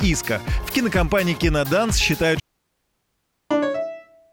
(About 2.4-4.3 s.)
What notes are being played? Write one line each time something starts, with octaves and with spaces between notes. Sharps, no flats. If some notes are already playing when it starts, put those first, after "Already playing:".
D4
C#5
E5